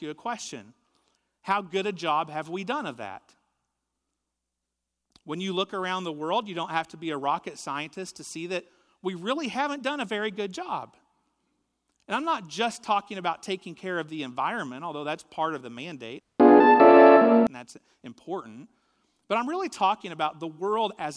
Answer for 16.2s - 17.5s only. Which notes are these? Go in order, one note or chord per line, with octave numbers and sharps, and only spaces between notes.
B3 D4 F4 G#4
A5
C#4 F4 A4 D5 E5
A#3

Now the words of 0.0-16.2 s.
you a question. How good a job have we done of that? When you look around the world, you don't have to be a rocket scientist to see that we really haven't done a very good job. And I'm not just talking about taking care of the environment, although that's part of the mandate